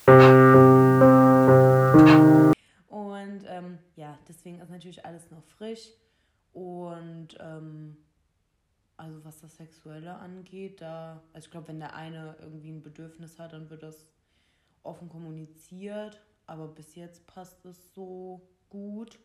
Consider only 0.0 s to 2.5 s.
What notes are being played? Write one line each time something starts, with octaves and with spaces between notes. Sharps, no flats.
C3
C3
C4
C3
D#3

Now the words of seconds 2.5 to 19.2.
Und ähm, ja, deswegen ist natürlich alles noch frisch und ähm, also was das Sexuelle angeht, da, also ich glaube, wenn der eine irgendwie ein Bedürfnis hat, dann wird das offen kommuniziert. Aber bis jetzt passt es so gut.